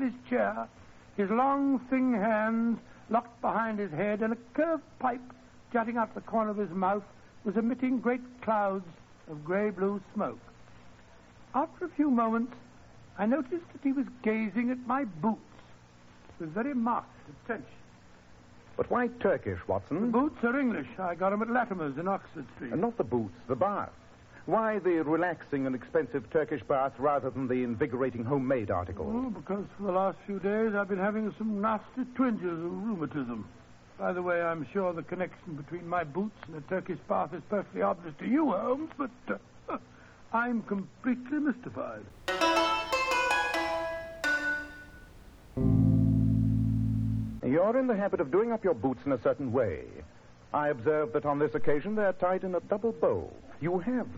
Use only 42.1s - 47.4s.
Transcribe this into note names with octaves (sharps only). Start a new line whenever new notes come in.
F#3
E4
A4
C5
B4
G#5
E4
D4
A1 C3